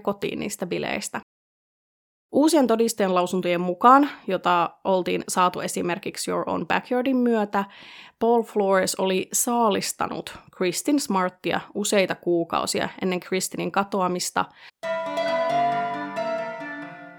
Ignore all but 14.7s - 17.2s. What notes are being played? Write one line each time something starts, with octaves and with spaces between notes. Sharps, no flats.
G3 E5
D4
E5
B3
D3 F5
G3
D4
A#3 E5
F3
D4
F3